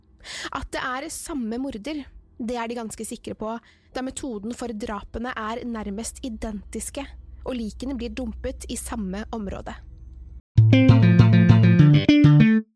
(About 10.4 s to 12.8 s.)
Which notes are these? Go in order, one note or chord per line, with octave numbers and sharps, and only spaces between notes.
A2
C4
A2
F3
A2
F3
A2
F3
D3
G2
D4
D3
A3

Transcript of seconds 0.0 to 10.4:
At det er samme morder, det er de ganske sikre på, da metoden for drapene er nærmest identiske, og likene blir dumpet i samme område.